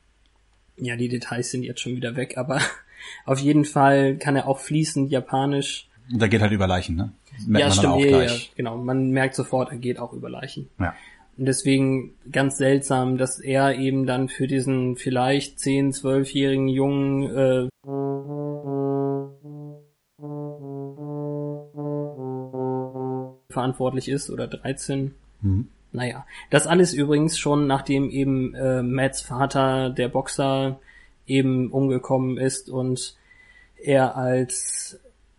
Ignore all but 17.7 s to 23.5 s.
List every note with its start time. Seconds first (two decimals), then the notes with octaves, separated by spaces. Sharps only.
17.86 C#3
18.25 D3
18.64 C#3
19.42 D3
20.20 D3
20.58 C#3
20.98 D3
21.75 D3
22.15 C3
22.53 C3
22.92 C3